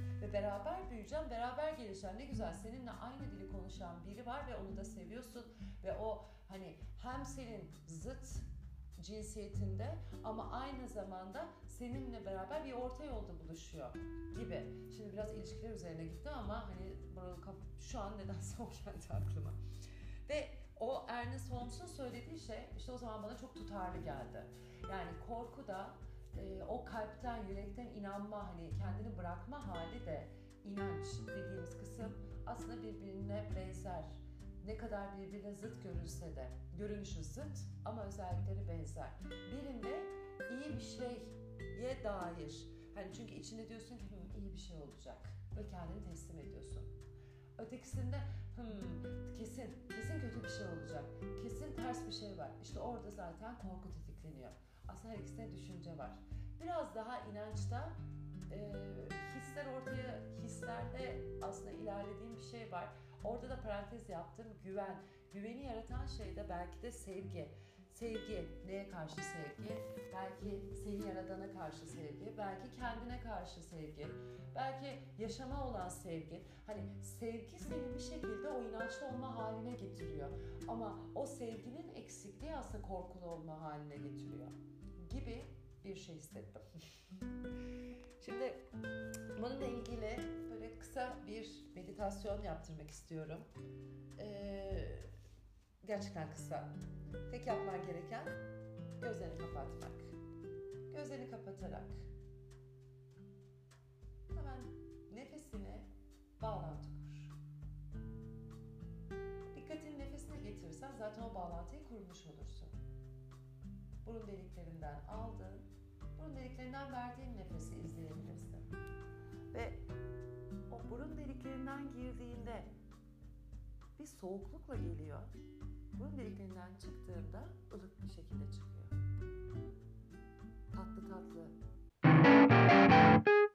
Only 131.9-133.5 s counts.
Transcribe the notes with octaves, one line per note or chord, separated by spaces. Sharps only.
C3 D#3 E3
A3 C#4 D4 B4
A#2 A#3 G4
G3 C#4 G4 D5 F5
F2 A2 D3 A3 B4 G5
G#4